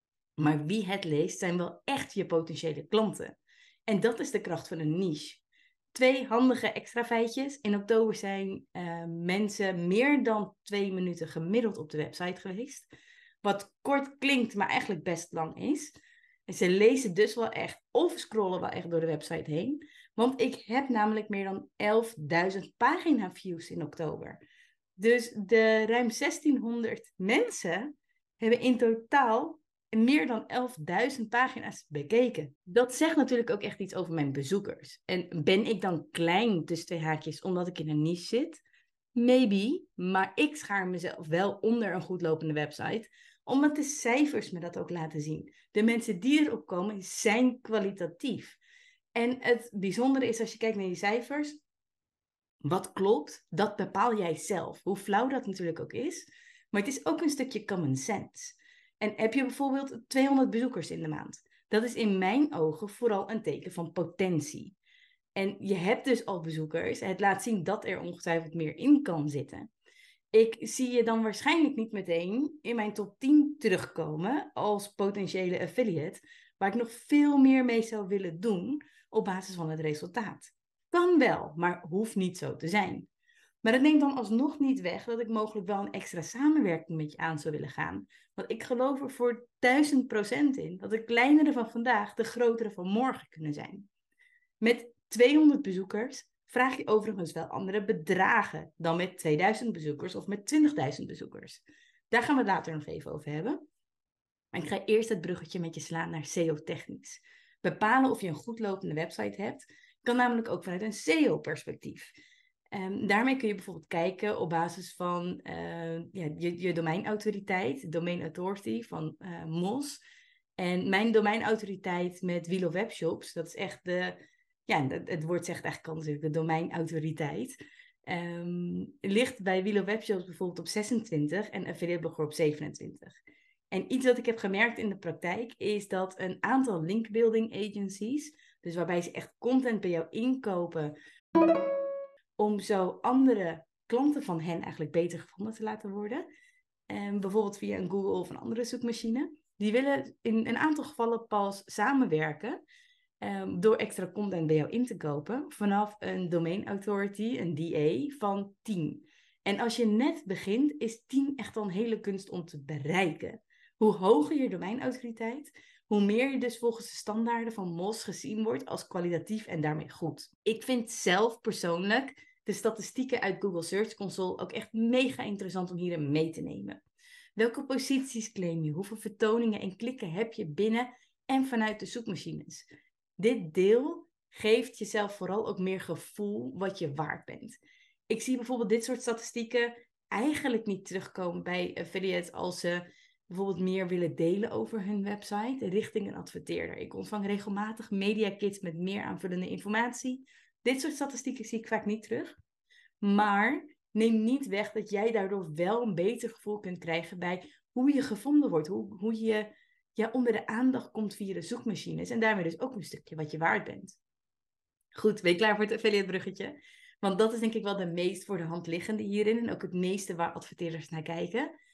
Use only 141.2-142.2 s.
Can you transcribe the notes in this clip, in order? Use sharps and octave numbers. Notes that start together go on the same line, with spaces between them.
E4
D#5
E5
C#5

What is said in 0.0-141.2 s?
maar wie het leest zijn wel echt je potentiële klanten. En dat is de kracht van een niche. Twee handige extra feitjes. In oktober zijn uh, mensen meer dan twee minuten gemiddeld op de website geweest. Wat kort klinkt, maar eigenlijk best lang is. Ze lezen dus wel echt of scrollen wel echt door de website heen. Want ik heb namelijk meer dan 11.000 pagina views in oktober. Dus de ruim 1600 mensen hebben in totaal meer dan 11.000 pagina's bekeken. Dat zegt natuurlijk ook echt iets over mijn bezoekers. En ben ik dan klein tussen twee haakjes omdat ik in een niche zit? Maybe, maar ik schaar mezelf wel onder een goed lopende website, omdat de cijfers me dat ook laten zien. De mensen die erop komen zijn kwalitatief. En het bijzondere is als je kijkt naar die cijfers, wat klopt, dat bepaal jij zelf. Hoe flauw dat natuurlijk ook is, maar het is ook een stukje common sense. En heb je bijvoorbeeld 200 bezoekers in de maand? Dat is in mijn ogen vooral een teken van potentie. En je hebt dus al bezoekers. Het laat zien dat er ongetwijfeld meer in kan zitten. Ik zie je dan waarschijnlijk niet meteen in mijn top 10 terugkomen als potentiële affiliate, waar ik nog veel meer mee zou willen doen op basis van het resultaat. Kan wel, maar hoeft niet zo te zijn. Maar dat neemt dan alsnog niet weg dat ik mogelijk wel een extra samenwerking met je aan zou willen gaan. Want ik geloof er voor duizend procent in dat de kleinere van vandaag de grotere van morgen kunnen zijn. Met 200 bezoekers vraag je overigens wel andere bedragen dan met 2000 bezoekers of met 20.000 bezoekers. Daar gaan we het later nog even over hebben. Maar ik ga eerst het bruggetje met je slaan naar SEO-technisch. Bepalen of je een goed lopende website hebt, kan namelijk ook vanuit een SEO-perspectief. Um, daarmee kun je bijvoorbeeld kijken op basis van uh, ja, je, je domeinautoriteit, domain authority van uh, MOS. En mijn domeinautoriteit met Wheel of Webshops, dat is echt de, ja, het, het woord zegt eigenlijk al natuurlijk, de domeinautoriteit. Um, ligt bij of Webshops bijvoorbeeld op 26 en Affiliate Blogger op 27. En iets wat ik heb gemerkt in de praktijk is dat een aantal linkbuilding agencies, dus waarbij ze echt content bij jou inkopen